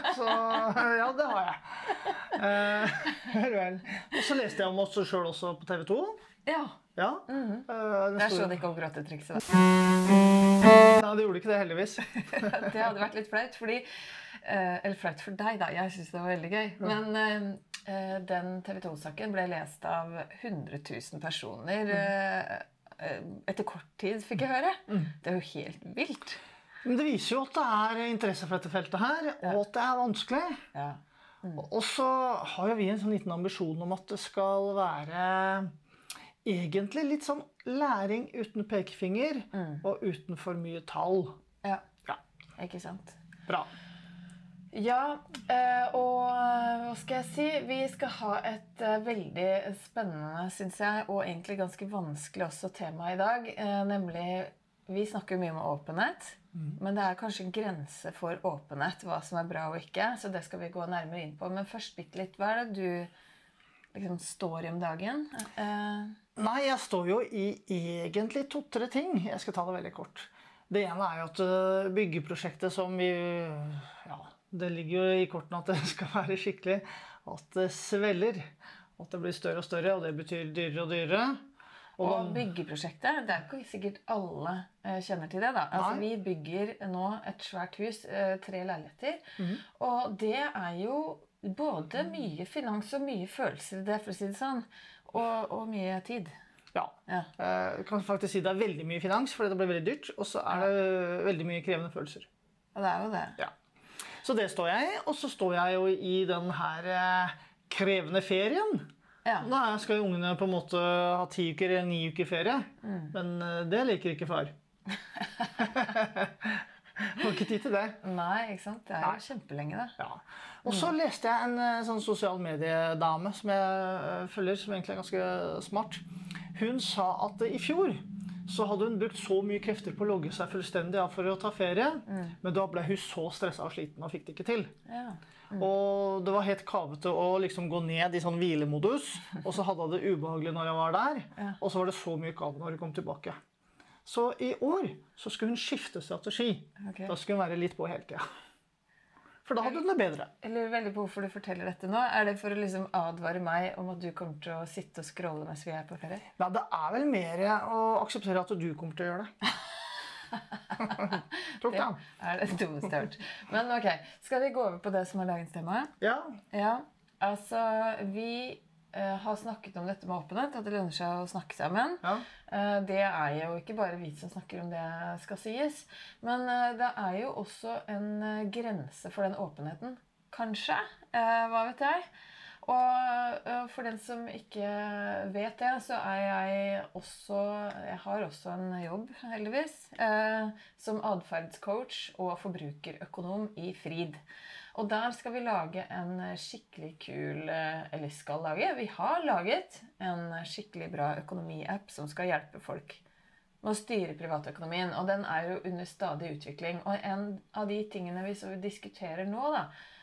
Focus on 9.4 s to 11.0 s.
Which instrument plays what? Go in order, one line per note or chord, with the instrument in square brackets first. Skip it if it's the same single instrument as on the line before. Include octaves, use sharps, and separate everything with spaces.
[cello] F#3
G3
A3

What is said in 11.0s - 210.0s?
Nei, det gjorde ikke det, heldigvis. Det hadde vært litt flaut, fordi uh, Eller flaut for deg, da. Jeg syns det var veldig gøy. Men eh, eh, den TV 2-saken ble lest av 100 000 personer eh, eh, etter kort tid, fikk jeg høre. Det er jo helt vilt. Men det viser jo at det er interesse for dette feltet her, og at det er vanskelig. Ja. Og så har jo vi en sånn liten ambisjon om at det skal være egentlig litt sånn læring uten pekefinger og uten for mye tall. ja. Ja, Ikke sant? bra. Ja, eh, og eh, hva skal jeg si? Vi skal ha et eh, veldig spennende, syns jeg, og egentlig ganske vanskelig også tema i dag. Nemlig Vi snakker mye om åpenhet, men det er kanskje en grense for åpenhet, hva som er bra og ikke, så det skal vi gå nærmere inn på. Men først bitte litt. Hva er det du liksom står i om dagen? Nei, jeg står jo i egentlig to-tre ting. Jeg skal ta det veldig kort. Det ene er jo at byggeprosjektet som vi Ja, det ligger jo i kortene at det skal være skikkelig. At det svelger. At det blir større og større, og det betyr dyrere og dyrere. Og byggeprosjektet, det er ikke sikkert alle eh, kjenner til det. da. Altså, vi bygger nå et svært hus, eh, tre leiligheter. Og det er jo både mye finans og mye følelser i det, for å si det sånn. Og, og mye tid. Ja. Ja. Jeg kan faktisk si det er veldig mye finans, fordi det blir veldig dyrt. Og så er det veldig mye krevende følelser. Og det er jo det. Ja. Så det står jeg i. Og så står jeg jo i den her eh, krevende ferien. Ja. Da skal jo ungene på en måte ha ti uker eller ni uker ferie. Mm. Men eh, det liker ikke far. Har ikke tid til det. Nei, ikke sant? Det er jo kjempelenge, det. Ja. Og så leste jeg en eh, sånn sosial mediedame som jeg følger, som egentlig er ganske smart. Hun sa at i fjor så hadde hun brukt så mye krefter på å logge seg fullstendig av for å ta ferie, men da ble hun så stressa og sliten og fikk det ikke til. Ja. Og det var helt kavete å liksom gå ned i sånn hvilemodus, og så hadde hun det ubehagelig når hun var der, og så var det så mye kave når hun kom tilbake. Så i år så skulle hun skifte strategi. Okay. Da skulle hun være litt på hele tida. For da hadde hun det bedre. Jeg lurer veldig på hvorfor du forteller dette nå. Er det for å liksom advare meg om at du kommer til å sitte og scrolle mens vi er på ferie? Ja, det er vel mer å akseptere at du kommer til å gjøre det. Ikke det. er det dummeste jeg har hørt. Men ok, skal vi gå over på det som er dagens tema? Ja. Ja, altså vi har snakket om dette med åpenhet, at det lønner seg å snakke sammen. Ja. Eh, det er jo ikke bare vi som snakker om det skal sies, men eh, det er jo også en eh, grense for den åpenheten. Kanskje. Eh, hva vet jeg. Og eh, for den som ikke vet det, så er jeg også Jeg har også en jobb, heldigvis, eh, som atferdscoach og forbrukerøkonom i Frid. Og der skal vi lage en skikkelig kul eh, Eller skal lage Vi har laget en skikkelig bra økonomiapp som skal hjelpe folk med å styre privatøkonomien. Og den er jo under stadig utvikling. Og en av de tingene vi diskuterer nå, da,